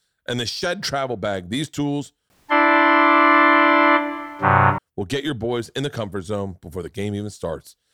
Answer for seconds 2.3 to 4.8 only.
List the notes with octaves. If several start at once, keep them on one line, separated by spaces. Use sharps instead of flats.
D4 E4 D5 C6
G2 C3 F#3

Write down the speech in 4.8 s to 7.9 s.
will get your boys in the comfort zone before the game even starts.